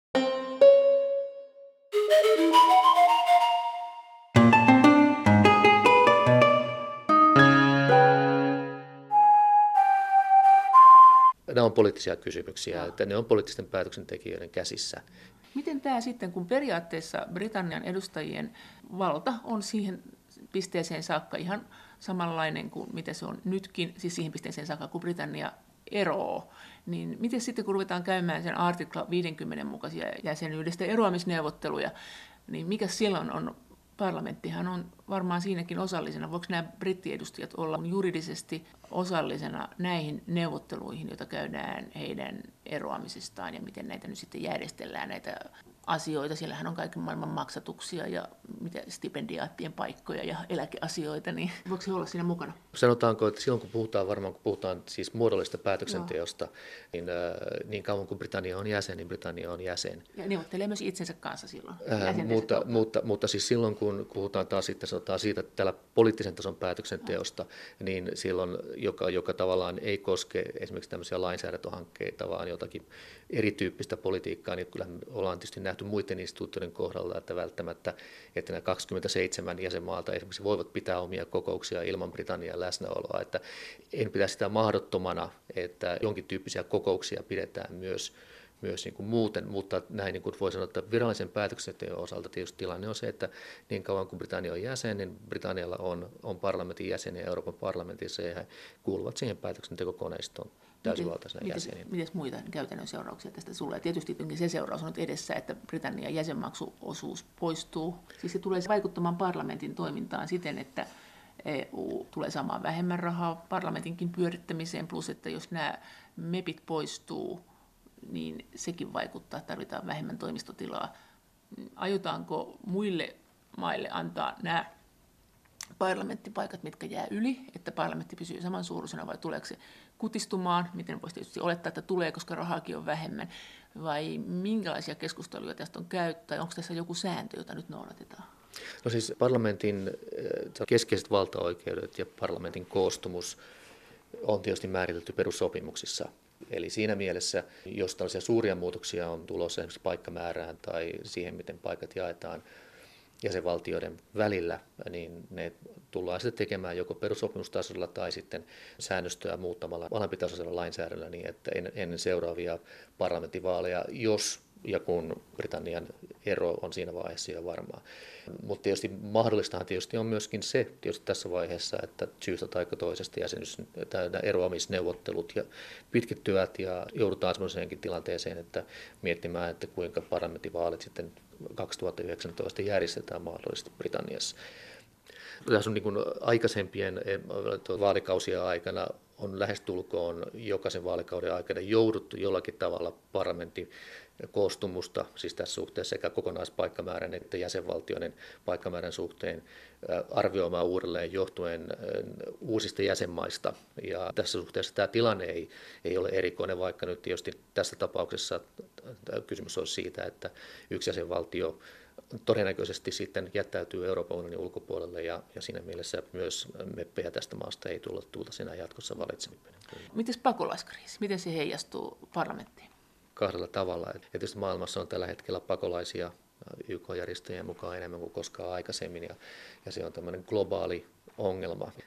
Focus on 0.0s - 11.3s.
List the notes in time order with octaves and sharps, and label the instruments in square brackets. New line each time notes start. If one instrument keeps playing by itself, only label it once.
[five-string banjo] C4
C#5
[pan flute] G#4
D#5
A4
E4
B5
F#5
C6
F5
A#5
F5
A#5
[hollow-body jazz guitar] A#2
A5
C4
D4
G#2
G#4
G#4
B4
D5
B2
D5
[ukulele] D#4
[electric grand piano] C#3 G#6
[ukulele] B4 G5
[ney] G#5
G5
G5
C6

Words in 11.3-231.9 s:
Nämä on poliittisia kysymyksiä, Joo. että ne on poliittisten päätöksentekijöiden käsissä. Miten tämä sitten, kun periaatteessa Britannian edustajien valta on siihen pisteeseen saakka ihan samanlainen kuin mitä se on nytkin, siis siihen pisteeseen saakka, kun Britannia eroo, niin miten sitten kun ruvetaan käymään sen artikla 50 mukaisia jäsenyydestä eroamisneuvotteluja, niin mikä silloin on parlamenttihan on varmaan siinäkin osallisena. Voiko nämä brittiedustajat olla juridisesti osallisena näihin neuvotteluihin, joita käydään heidän eroamisestaan ja miten näitä nyt sitten järjestellään, näitä asioita. Siellähän on kaiken maailman maksatuksia ja mitä stipendiaattien paikkoja ja eläkeasioita, niin voiko se olla siinä mukana? Sanotaanko, että silloin kun puhutaan, varmaan kun puhutaan siis muodollista päätöksenteosta, Joo. niin äh, niin kauan kuin Britannia on jäsen, niin Britannia on jäsen. Ja neuvottelee myös itsensä kanssa silloin. Äh, mutta, mutta, mutta siis silloin kun puhutaan taas sitten sanotaan siitä, tällä poliittisen tason päätöksenteosta, niin silloin, joka, joka tavallaan ei koske esimerkiksi tämmöisiä lainsäädäntöhankkeita, vaan jotakin erityyppistä politiikkaa, niin kyllä ollaan tietysti nähty muiden instituutioiden kohdalla, että välttämättä, että nämä 27 jäsenmaalta esimerkiksi voivat pitää omia kokouksia ilman Britannian läsnäoloa, että en pidä sitä mahdottomana, että jonkin tyyppisiä kokouksia pidetään myös myös niin kuin muuten, mutta näin niin kuin voi sanoa, että virallisen päätöksenteon osalta tietysti tilanne on se, että niin kauan kuin Britannia on jäsen, niin Britannialla on, on parlamentin jäseniä Euroopan parlamentissa ja he kuuluvat siihen päätöksentekokoneistoon täysivaltaisena miten, jäseninä. Miten muita käytännön seurauksia tästä tulee? Tietysti se seuraus on nyt edessä, että Britannian jäsenmaksuosuus poistuu. Siis se tulee vaikuttamaan parlamentin toimintaan siten, että EU tulee saamaan vähemmän rahaa parlamentinkin pyörittämiseen, plus että jos nämä MEPit poistuu, niin sekin vaikuttaa, tarvitaan vähemmän toimistotilaa. Aiotaanko muille maille antaa nämä parlamenttipaikat, mitkä jää yli, että parlamentti pysyy samansuuruisena vai tuleeko se kutistumaan, miten voisi tietysti olettaa, että tulee, koska rahaakin on vähemmän, vai minkälaisia keskusteluja tästä on käyttää, onko tässä joku sääntö, jota nyt noudatetaan? No siis parlamentin äh, keskeiset valtaoikeudet ja parlamentin koostumus on tietysti määritelty perussopimuksissa. Eli siinä mielessä, jos tällaisia suuria muutoksia on tulossa esimerkiksi paikkamäärään tai siihen, miten paikat jaetaan jäsenvaltioiden välillä, niin ne tullaan sitten tekemään joko perussopimustasolla tai sitten säännöstöä muuttamalla alempitasoisella lainsäädännöllä niin, että ennen seuraavia parlamenttivaaleja, jos ja kun Britannian ero on siinä vaiheessa jo varmaa. Mutta tietysti mahdollistahan tietysti on myöskin se tietysti tässä vaiheessa, että syystä tai toisesta jäsenyys, eroamisneuvottelut ja pitkittyvät ja joudutaan sellaiseenkin tilanteeseen, että miettimään, että kuinka parlamenttivaalit sitten 2019 järjestetään mahdollisesti Britanniassa. Tässä on niin aikaisempien eh, vaalikausien aikana on lähestulkoon jokaisen vaalikauden aikana jouduttu jollakin tavalla parlamentin koostumusta, siis tässä suhteessa sekä kokonaispaikkamäärän että jäsenvaltioiden paikkamäärän suhteen arvioimaan uudelleen johtuen uusista jäsenmaista. Ja tässä suhteessa tämä tilanne ei, ei ole erikoinen, vaikka nyt tietysti tässä tapauksessa kysymys on siitä, että yksi jäsenvaltio todennäköisesti sitten jättäytyy Euroopan unionin ulkopuolelle ja, ja siinä mielessä myös meppejä tästä maasta ei tulla tulta sinä jatkossa valitsemaan. Miten pakolaiskriisi, miten se heijastuu parlamenttiin? Kahdella tavalla. Tietysti maailmassa on tällä hetkellä pakolaisia YK-järjestöjen mukaan enemmän kuin koskaan aikaisemmin ja, ja se on tämmöinen globaali ongelma.